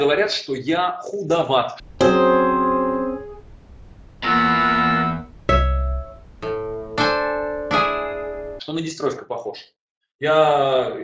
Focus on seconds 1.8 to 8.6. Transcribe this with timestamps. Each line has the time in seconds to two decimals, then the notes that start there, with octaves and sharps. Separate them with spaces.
2.01 F#3 C4 C#4 G#4 C5
4.24 E2 A#3 F4 A#4 B4 F#5 E6
5.49 C2 C#5 E5
6.42 A2
6.98 D4 A4 C5 G#5
7.71 D4 E4 G#4